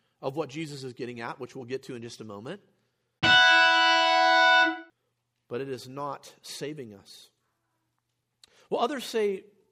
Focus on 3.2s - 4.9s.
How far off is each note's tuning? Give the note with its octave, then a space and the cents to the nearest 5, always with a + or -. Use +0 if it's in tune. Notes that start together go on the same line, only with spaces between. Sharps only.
E4 +0 F#5 +0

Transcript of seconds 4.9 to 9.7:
but it is not saving us. Well, others say